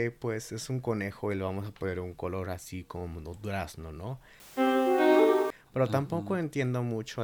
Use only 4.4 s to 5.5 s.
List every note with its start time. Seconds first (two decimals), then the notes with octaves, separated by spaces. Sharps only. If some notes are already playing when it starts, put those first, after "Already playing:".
4.57 C4 G4
4.85 F#4
4.98 D#4
5.12 G4
5.18 A4
5.26 G4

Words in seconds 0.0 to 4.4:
pues es un conejo y le vamos a poner un color así como durazno, ¿no?